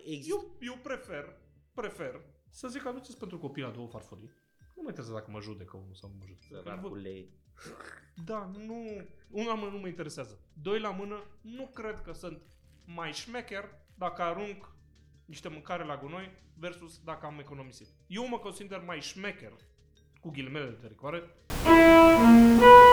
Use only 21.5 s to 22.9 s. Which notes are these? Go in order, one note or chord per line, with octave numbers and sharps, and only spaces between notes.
E4
A#3
B4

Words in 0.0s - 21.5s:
Băi, Există. eu, eu prefer, prefer să zic aduceți pentru copii la două farfurii. Nu mă interesează dacă mă judecă unul sau nu mă judecă. Săracule. Da, nu, una la mână nu mă interesează. Doi la mână, nu cred că sunt mai șmecher dacă arunc niște mâncare la gunoi versus dacă am economisit. Eu mă consider mai șmecher, cu ghilimele de rigoare,